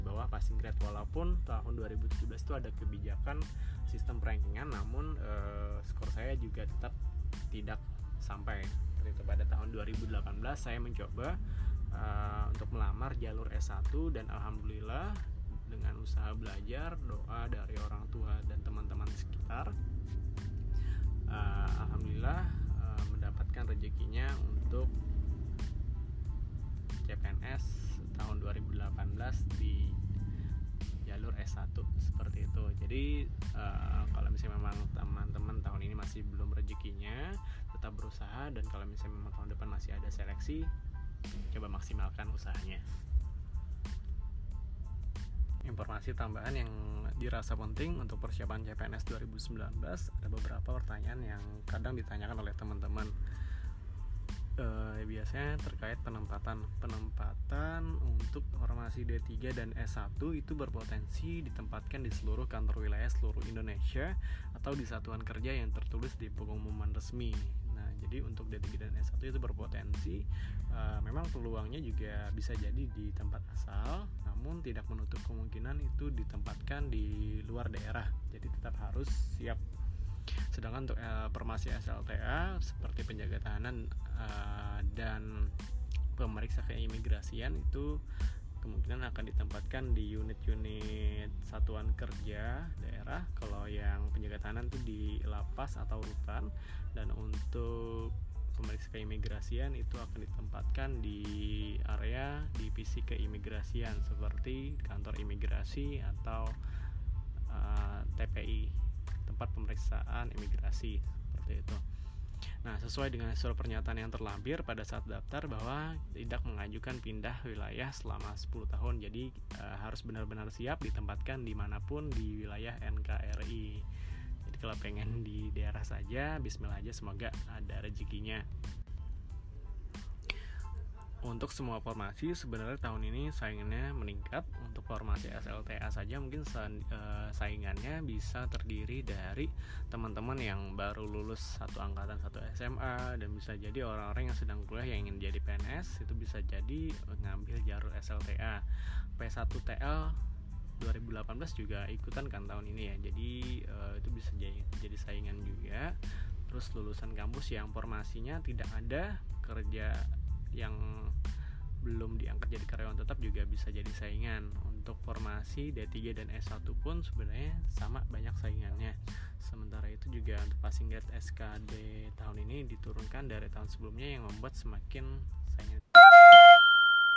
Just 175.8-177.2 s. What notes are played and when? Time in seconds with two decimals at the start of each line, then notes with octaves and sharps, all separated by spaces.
175.95 F5 F6
176.03 G5
176.11 F5
176.32 G7